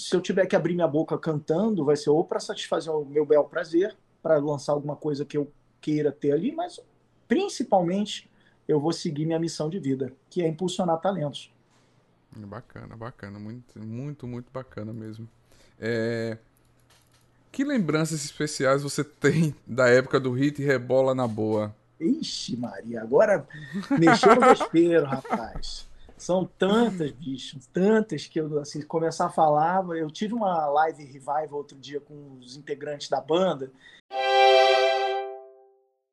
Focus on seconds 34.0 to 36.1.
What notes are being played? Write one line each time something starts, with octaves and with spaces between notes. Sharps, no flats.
G4 C5 E5 G5